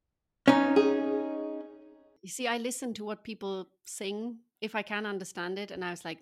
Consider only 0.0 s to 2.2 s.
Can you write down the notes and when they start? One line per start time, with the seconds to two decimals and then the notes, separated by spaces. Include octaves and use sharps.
0.48 C#4 D#4
0.76 G#4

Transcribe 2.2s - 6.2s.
you see, I listen to what people sing if I can understand it, and I was like,